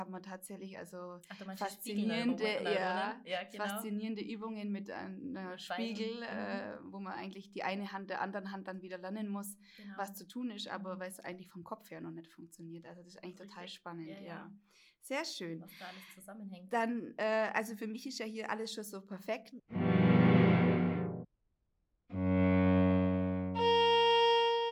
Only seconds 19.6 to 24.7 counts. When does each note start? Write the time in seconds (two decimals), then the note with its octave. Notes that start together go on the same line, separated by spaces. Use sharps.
19.72 G2 B2 D#3 F3 G3 G#3
22.13 F#2
23.57 A#4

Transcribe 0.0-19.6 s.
Haben wir tatsächlich also Ach, faszinierende, ja, ja genau. faszinierende Übungen mit einem Spiegel, äh, mhm. wo man eigentlich die eine Hand der anderen Hand dann wieder lernen muss, genau. was zu tun ist, aber weil es eigentlich vom vom Kopf her noch nicht funktioniert. Also das ist eigentlich Richtig. total spannend, Ja, ja. ja. Sehr schön. Was da alles zusammenhängt. Dann, äh, also für mich ist ja hier alles schon so perfekt.